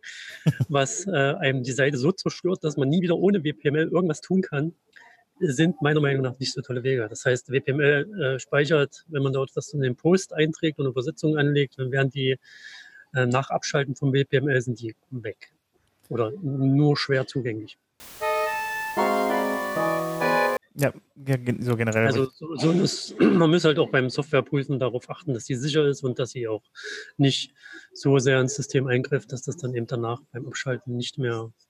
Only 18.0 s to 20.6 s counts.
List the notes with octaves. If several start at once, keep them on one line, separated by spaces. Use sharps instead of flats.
A4 D#5
A5
G#3 C4 F#4 F5 A#5 C6 C#6
F#4 D5 F5 B5
E3 D#5 G#5 C#6
B3 G#4 B4 C5 D5 G#5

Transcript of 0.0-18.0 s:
was äh, einem die Seite so zerstört, dass man nie wieder ohne WPML irgendwas tun kann, sind meiner Meinung nach nicht so tolle Wege. Das heißt, WPML äh, speichert, wenn man dort was in den Post einträgt und Übersetzungen anlegt, dann werden die äh, nach Abschalten vom WPML sind die weg. Oder nur schwer zugänglich.